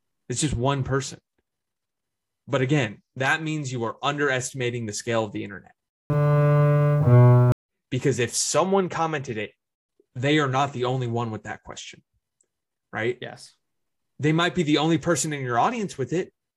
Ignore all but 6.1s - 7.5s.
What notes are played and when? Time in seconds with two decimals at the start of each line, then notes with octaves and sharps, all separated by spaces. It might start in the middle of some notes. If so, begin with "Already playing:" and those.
Already playing: D3
7.04 B2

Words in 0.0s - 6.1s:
It's just one person. But again, that means you are underestimating the scale of the internet.